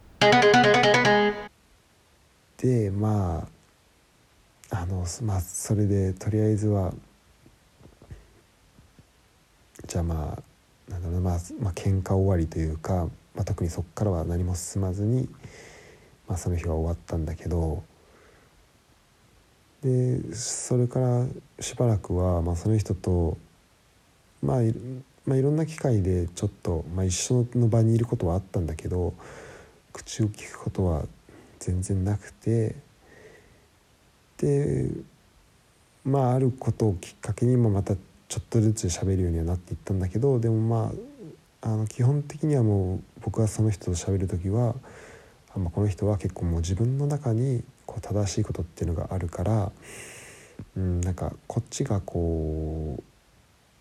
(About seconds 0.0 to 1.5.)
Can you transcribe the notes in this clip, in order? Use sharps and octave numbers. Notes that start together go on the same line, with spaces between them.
G#3
B3
G#3
B3
G#3
B3
G#3
B3
G#3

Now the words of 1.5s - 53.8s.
でまああのまあそれでとりあえずはじゃあまあなんだろうまあ、まあ喧嘩終わりというかまあ、特にそこからは何も進まずに、まあ、その日は終わったんだけどでそれからしばらくは、まあ、その人と、まあいまあ、いろんな機会でちょっと、まあ、一緒の場にいることはあったんだけど口を聞くことは全然なくてでまああることをきっかけにもまたちょっとずつ喋るようにはなっていったんだけどでもまああの基本的にはもう僕はその人と喋る時はあ、まあ、この人は結構もう自分の中にこう正しいことっていうのがあるから、うん、なんかこっちがこ